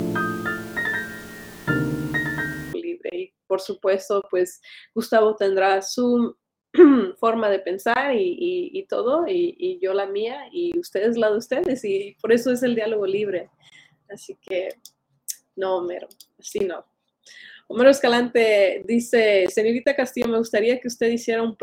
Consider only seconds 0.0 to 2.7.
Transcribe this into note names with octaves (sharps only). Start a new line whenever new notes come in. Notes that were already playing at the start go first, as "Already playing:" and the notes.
Already playing: A#1 A2 F3 A3
D#6 G6
F6 A6
A#6
A6
G6 A#6
D2 C3 D#3 A#3 F6 A6
A#6
A6
G6 A#6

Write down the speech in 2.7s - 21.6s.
libre. Y por supuesto, pues Gustavo tendrá su forma de pensar y, todo, y, yo la mía, y ustedes la de ustedes, y por eso es el diálogo libre. Así que, no, Homero, así no. Homero Escalante dice, señorita Castillo, me gustaría que usted hiciera